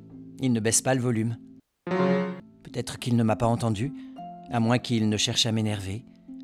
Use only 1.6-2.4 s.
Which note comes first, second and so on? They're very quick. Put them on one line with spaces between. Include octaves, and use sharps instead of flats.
F3 F#3 F4 C#3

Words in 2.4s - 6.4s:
Peut-être qu'il ne m'a pas entendu, à moins qu'il ne cherche à m'énerver.